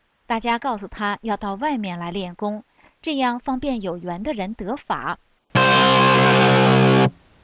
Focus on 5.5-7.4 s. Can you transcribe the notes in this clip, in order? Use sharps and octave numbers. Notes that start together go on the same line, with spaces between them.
C2 C5